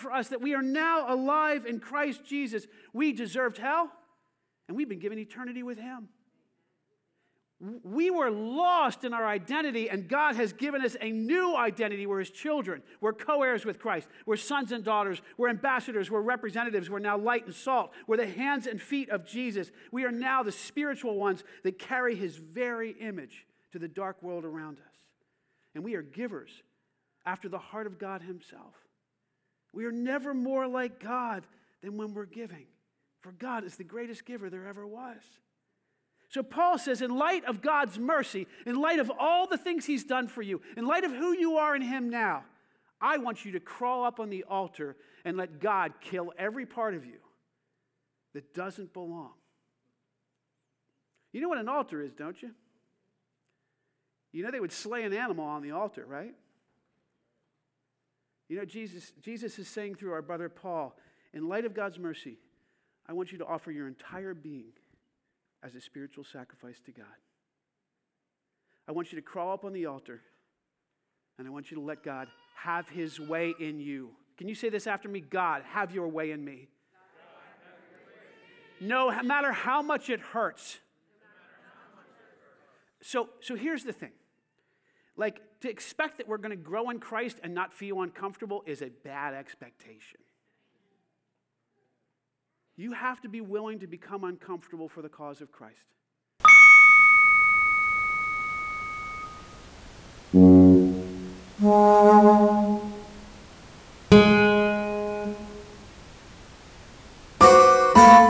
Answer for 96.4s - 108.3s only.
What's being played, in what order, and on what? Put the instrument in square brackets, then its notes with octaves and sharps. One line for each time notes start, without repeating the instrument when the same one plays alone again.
[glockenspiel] D#6 C#7
[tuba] F#2
[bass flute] G#3
[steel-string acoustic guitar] G#3
[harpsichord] F#4 B4 C5 [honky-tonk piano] D6
[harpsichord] A3 A#3 A4 [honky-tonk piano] B5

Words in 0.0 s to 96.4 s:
for us, that we are now alive in Christ Jesus. We deserved hell, and we've been given eternity with Him. We were lost in our identity, and God has given us a new identity. We're His children. We're co heirs with Christ. We're sons and daughters. We're ambassadors. We're representatives. We're now light and salt. We're the hands and feet of Jesus. We are now the spiritual ones that carry His very image to the dark world around us. And we are givers after the heart of God Himself. We are never more like God than when we're giving, for God is the greatest giver there ever was. So Paul says, in light of God's mercy, in light of all the things he's done for you, in light of who you are in him now, I want you to crawl up on the altar and let God kill every part of you that doesn't belong. You know what an altar is, don't you? You know they would slay an animal on the altar, right? You know, Jesus, Jesus is saying through our brother Paul, in light of God's mercy, I want you to offer your entire being as a spiritual sacrifice to God. I want you to crawl up on the altar and I want you to let God have his way in you. Can you say this after me? God, have your way in me. No matter how much it hurts. So, so here's the thing. Like, to expect that we're going to grow in Christ and not feel uncomfortable is a bad expectation. You have to be willing to become uncomfortable for the cause of Christ